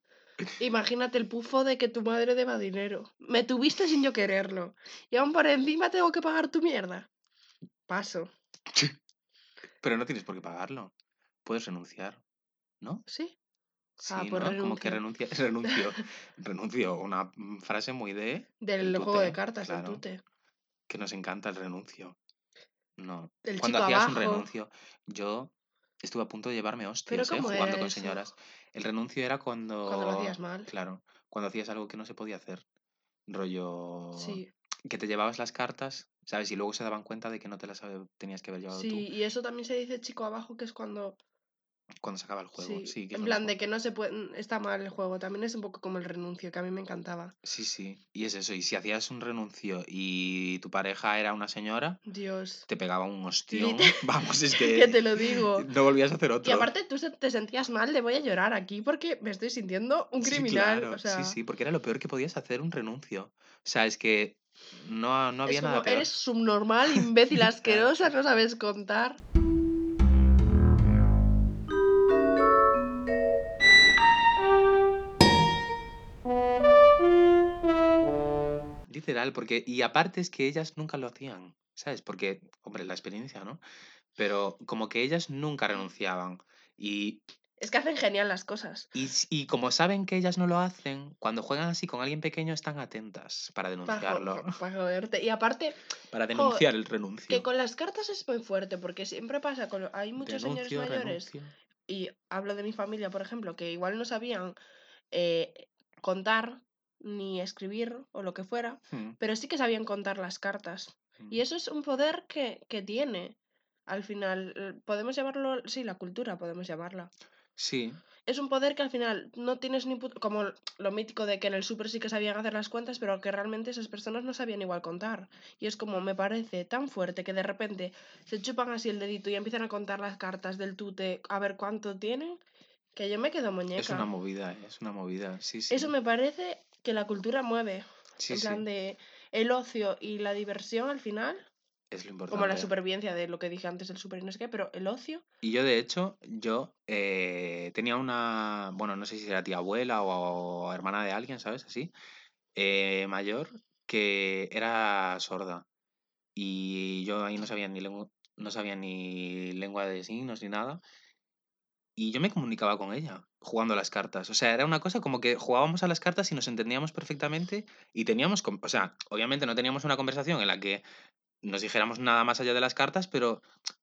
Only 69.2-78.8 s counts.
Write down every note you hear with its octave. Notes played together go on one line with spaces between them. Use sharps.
E4
C2
D#1
G#1
D#4 G4 B5
C#4 F#4 A#4 E5
A4 C#5 C#6 E6
B3
A#4 C#5 E5
B6
A#5
G4
A#4
B3
D5
F4
E4
D3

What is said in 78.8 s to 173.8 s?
Literal, porque. Y aparte es que ellas nunca lo hacían. ¿Sabes? Porque, hombre, la experiencia, ¿no? Pero como que ellas nunca renunciaban. Y Es que hacen genial las cosas. Y, y como saben que ellas no lo hacen, cuando juegan así con alguien pequeño están atentas para Para, denunciarlo. joderte. Y aparte, Para jo, denunciar el renuncio. que con las cartas es muy fuerte, porque siempre pasa, con, hay muchos señores Denuncio, mayores, renuncio. Y hablo de mi familia, por ejemplo, que igual no sabían eh, contar ni escribir o lo que fuera, Hmm, pero sí que sabían contar las cartas. Y hmm. eso es un poder que, que tiene. Al final, eh, podemos llamarlo, sí, la cultura, podemos llamarla. Sí, Es un poder que al final no tienes ni puto... Como lo mítico de que en el súper sí que sabían hacer las cuentas, pero que realmente esas personas no sabían igual contar. Y es como, me parece tan fuerte que de repente se chupan así el dedito y empiezan a contar las cartas del tute a ver cuánto tienen, que yo me quedo es una muñeca. movida, es una movida. Sí, sí. Eso me parece que la cultura mueve. Sí, en plan sí. de el ocio y la diversión al final, Es lo como la importante. supervivencia de lo que dije antes del super y no sé qué, pero el ocio, Y yo, de hecho, yo eh, tenía una, bueno, no sé si era tía abuela o, o hermana de alguien, ¿sabes? Así, eh, mayor, que era sorda. Y yo ahí no sabía ni lengua, no sabía ni lengua de signos ni nada. Y yo me comunicaba con ella jugando a las cartas. O sea, era una cosa como que jugábamos a las cartas y nos entendíamos perfectamente y teníamos, o sea, obviamente no teníamos una conversación en la que nos dijéramos nada más allá de las cartas, pero